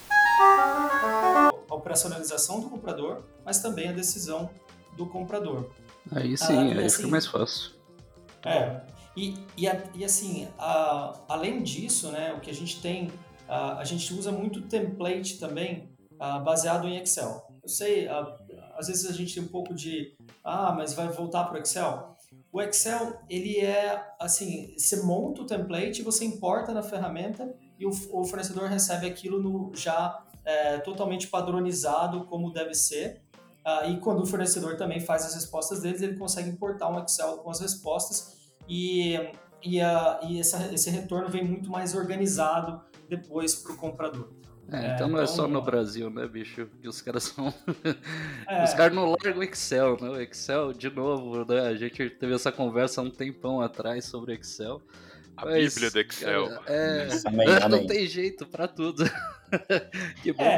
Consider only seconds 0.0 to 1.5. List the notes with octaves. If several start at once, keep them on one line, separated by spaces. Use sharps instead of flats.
G#5
A#5
G4
C#4
D4
C#5
A3
F#4
D4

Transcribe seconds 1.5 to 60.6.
a operacionalização do comprador, mas também a decisão do comprador. Aí sim, ah, aí assim, fica mais fácil. É, e, e, e assim, a, além disso, né, o que a gente tem, a, a gente usa muito template também baseado em Excel. Eu sei, às vezes a gente tem um pouco de, ah, mas vai voltar para o Excel? O Excel, ele é assim, você monta o template, você importa na ferramenta e o, o fornecedor recebe aquilo no, já é, totalmente padronizado como deve ser. Ah, e quando o fornecedor também faz as respostas deles, ele consegue importar um Excel com as respostas e, e, a, e essa, esse retorno vem muito mais organizado depois para o comprador. É, então não é só no Brasil, né, bicho? Que os caras são. É. Os caras não largam o Excel, né? O Excel, de novo, né? A gente teve essa conversa há um tempão atrás sobre Excel. A Mas, Bíblia do Excel. É, é não tem jeito para tudo. que bom é.